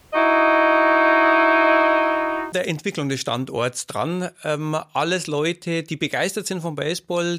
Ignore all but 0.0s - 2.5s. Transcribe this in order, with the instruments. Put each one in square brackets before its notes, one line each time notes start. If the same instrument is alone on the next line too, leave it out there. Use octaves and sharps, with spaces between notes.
[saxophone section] D#4 E4 F#4 D#5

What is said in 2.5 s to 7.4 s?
der Entwicklung des Standorts dran. Ähm, alles Leute, die begeistert sind vom Baseball,